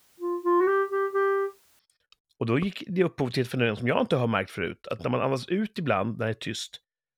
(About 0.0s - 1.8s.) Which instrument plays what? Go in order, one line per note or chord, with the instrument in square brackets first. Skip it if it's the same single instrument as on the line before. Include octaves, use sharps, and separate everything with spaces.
[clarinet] F4
F4
F#4
G4
G4
G4